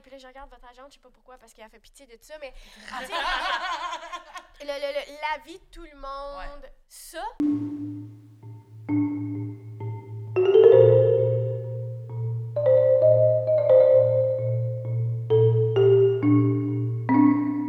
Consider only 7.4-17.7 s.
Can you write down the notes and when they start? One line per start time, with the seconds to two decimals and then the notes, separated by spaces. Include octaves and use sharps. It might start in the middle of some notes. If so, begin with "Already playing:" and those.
Already playing: D4
7.52 A2
7.97 A2
8.43 A2
8.89 A2 D4
9.35 A2
9.81 A2
10.27 A2
10.36 F#4
10.45 G4
10.54 A4
10.64 A#4
10.72 A#2 C5
11.18 A#2
11.64 A#2
12.10 A#2
12.56 A#2 D5
12.66 C5
12.77 D5
13.01 A#2 D#5
13.47 A#2 D#5
13.58 D5
13.70 C5
13.80 D5
13.93 A#2
14.39 A#2
14.85 A#2
15.30 A#2 A4
15.76 A#2 G4
16.23 A#2 D4
16.69 A#2
17.09 C4
17.14 A#2 D4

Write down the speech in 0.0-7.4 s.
Puis là, je regarde votre agente, je sais pas pourquoi, parce qu'elle a fait pitié de ça, mais... le- le- le- la vie de tout le monde, ça,